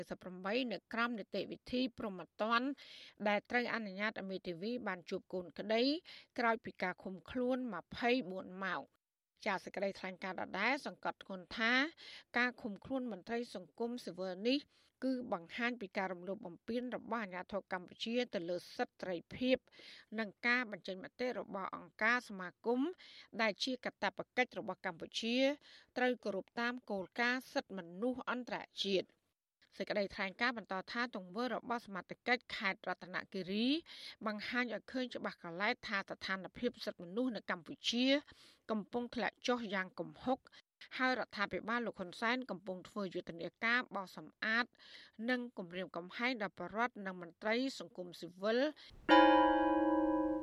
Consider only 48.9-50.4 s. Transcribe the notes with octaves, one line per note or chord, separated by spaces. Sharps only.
D#4 E4 C5 C#5 G#5 B5